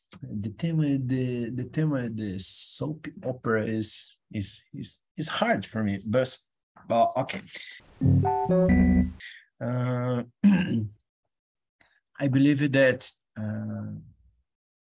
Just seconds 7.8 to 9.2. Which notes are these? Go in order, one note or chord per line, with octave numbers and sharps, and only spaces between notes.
G2 C#3 F3 C4
G4 F#5 A5
F3 F#4 C#5
G#1 D#2 F#3 G3 B3 B6